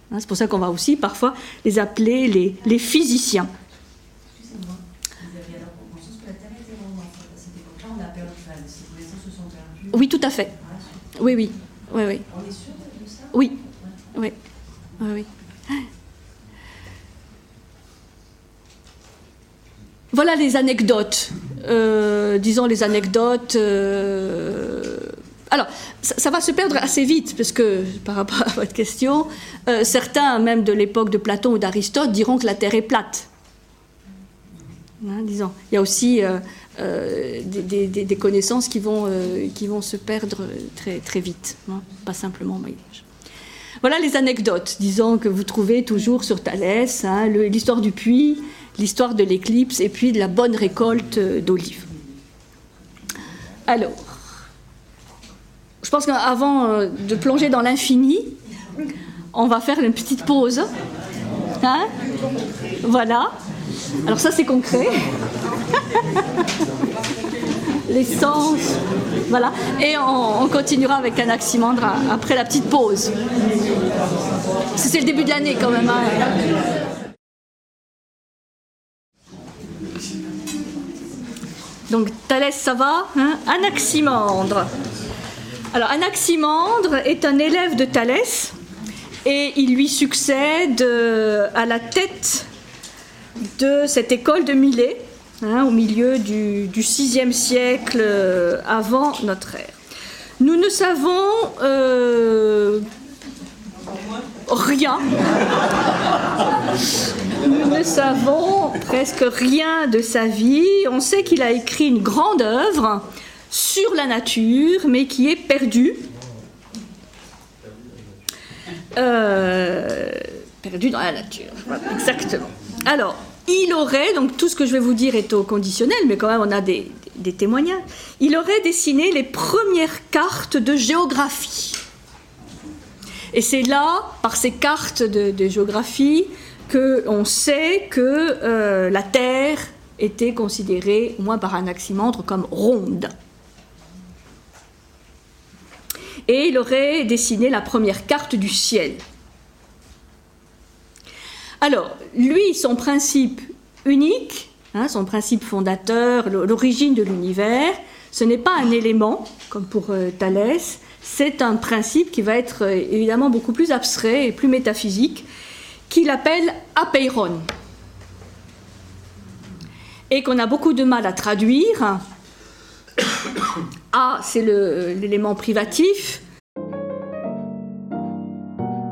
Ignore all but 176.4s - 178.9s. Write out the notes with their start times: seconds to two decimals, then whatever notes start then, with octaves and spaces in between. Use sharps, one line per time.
176.56 G2 E3 A3 C5
176.73 C#5
176.90 C5
177.02 C#5
177.12 D#5
177.24 G2 D3 G3 A#3 E5
177.91 G2 E3 G3 A#3 F5
178.59 B2 G3 A#3 F#5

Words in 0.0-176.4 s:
Hein, c'est pour ça qu'on va aussi parfois les appeler les physiciens. Excusez-moi, vous aviez alors pour conscience que la Terre était ronde en fait. À cette époque-là, on a perdu, enfin, les civilisations se sont perdues. Oui, tout à fait. Oui, oui. oui, oui. On est sûr de ça Oui, oui, oui. Voilà les anecdotes. Euh, disons les anecdotes. euh, Alors, ça, ça va se perdre assez vite, parce que par rapport à votre question, euh, certains, même de l'époque de Platon ou d'Aristote, diront que la Terre est plate. Hein, disons. Il y a aussi euh, euh, des, connaissances qui vont, euh, qui vont se perdre très, très vite, hein, pas simplement au. Voilà les anecdotes, disons, que vous trouvez toujours sur Thalès, hein, l'histoire du puits, l'histoire de l'éclipse et puis de la bonne récolte d'olives. Alors, je pense qu'avant de plonger dans l'infini, on va faire une petite pause. Voilà. Alors ça c'est concret. L'essence. Voilà. Et on, on continuera avec un aximandre a- après la petite pause. C'est le début de l'année quand même. hein. Donc Thalès, ça va hein? Anaximandre. Alors Anaximandre est un élève de Thalès et il lui succède euh, à la tête de cette école de Milet, hein, au milieu du, du VIe siècle euh, avant notre ère. Nous ne savons euh, rien. Nous ne savons presque rien de sa vie. On sait qu'il a écrit une grande œuvre sur la nature, mais qui est perdue. Euh, perdu dans la nature. Exactement. Alors, il aurait, donc tout ce que je vais vous dire est au conditionnel, mais quand même on a des, témoignages, il aurait dessiné les premières cartes de géographie. Et c'est là, par ces cartes de, de géographie, qu'on sait que euh, la Terre était considérée, au moins par Anaximandre, comme ronde. Et il aurait dessiné la première carte du ciel. Alors, lui, son principe unique, hein, son principe fondateur, l'origine de l'univers, ce n'est pas un élément, comme pour euh, Thalès, c'est un principe qui va être euh, évidemment beaucoup plus abstrait et plus métaphysique, qu'il appelle apeiron. Et qu'on a beaucoup de mal à traduire. A, c'est le- l'élément privatif,